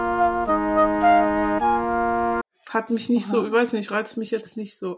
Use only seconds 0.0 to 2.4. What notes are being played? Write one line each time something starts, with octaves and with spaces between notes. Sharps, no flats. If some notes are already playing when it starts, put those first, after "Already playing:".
Already playing: A#3 F4
F5
G#3 D#4 D#5
D#5
F5
A#3 F4 G#5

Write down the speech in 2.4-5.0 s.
Hat mich nicht so, Aha. ich weiß nicht, reizt mich jetzt nicht so.